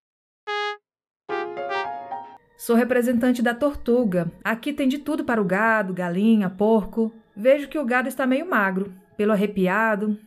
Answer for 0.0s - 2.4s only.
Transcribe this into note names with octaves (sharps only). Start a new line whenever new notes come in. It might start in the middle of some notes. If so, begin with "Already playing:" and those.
G#4
F4 G4 G#4
C#5 F5
G4 A#5
F5 G#5
G5 A#5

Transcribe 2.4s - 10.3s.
Sou representante da Tortuga. Aqui tem de tudo para o gado, galinha, porco. Vejo que o gado está meio magro, pelo arrepiado.